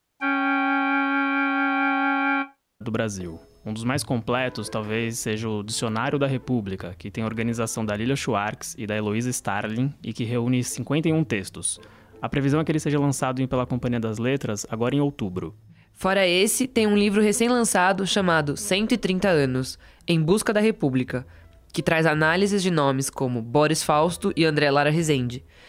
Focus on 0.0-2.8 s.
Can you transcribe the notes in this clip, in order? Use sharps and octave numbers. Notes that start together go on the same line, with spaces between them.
C#4 G5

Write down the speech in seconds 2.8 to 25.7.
do Brasil. Um dos mais completos talvez seja o Dicionário da República, que tem a organização da Lilia Schwartz e da Heloísa Starling e que reúne 51 textos. A previsão é que ele seja lançado pela Companhia das Letras agora em outubro. Fora esse, tem um livro recém-lançado chamado 130 anos, Em Busca da República, que traz análises de nomes como Boris Fausto e André Lara Rezende.